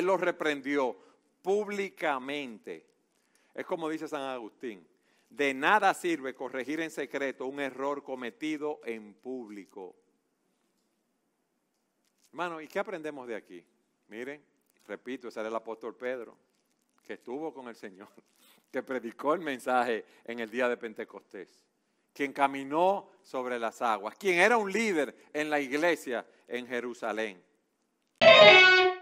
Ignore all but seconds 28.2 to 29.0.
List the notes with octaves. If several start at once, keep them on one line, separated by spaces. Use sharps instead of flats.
E5
C5
D#5
G#4
F#4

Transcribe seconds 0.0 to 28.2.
lo reprendió públicamente. Es como dice San Agustín, de nada sirve corregir en secreto un error cometido en público. Hermano, ¿y qué aprendemos de aquí? Miren, repito, ese era el apóstol Pedro, que estuvo con el Señor, que predicó el mensaje en el día de Pentecostés, quien caminó sobre las aguas, quien era un líder en la iglesia en Jerusalén.